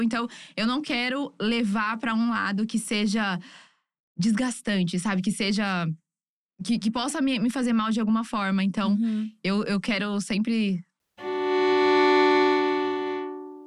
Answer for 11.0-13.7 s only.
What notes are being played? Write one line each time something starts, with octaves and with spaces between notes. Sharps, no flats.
D4 F#4